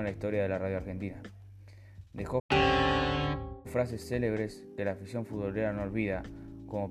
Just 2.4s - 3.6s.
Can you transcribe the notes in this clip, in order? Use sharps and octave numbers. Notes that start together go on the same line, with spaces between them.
D1 G#1 D3 C4 C#4 G4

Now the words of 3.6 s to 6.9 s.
frases célebres que la afición futbolera no olvida, como